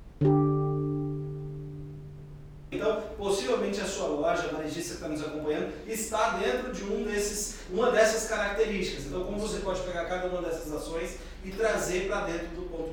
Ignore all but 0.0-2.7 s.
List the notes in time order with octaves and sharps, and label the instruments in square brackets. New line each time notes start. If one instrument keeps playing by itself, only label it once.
[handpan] D3 G4